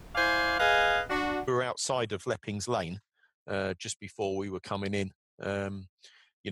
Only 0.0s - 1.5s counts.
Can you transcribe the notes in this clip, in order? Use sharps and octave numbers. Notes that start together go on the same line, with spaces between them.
E4 C5 D5 F5 G#5
G#4 B4 D#5 F5 G#5
D4 F#4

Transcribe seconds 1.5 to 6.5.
were outside of Leppings Lane, uh, just before we were coming in, um, you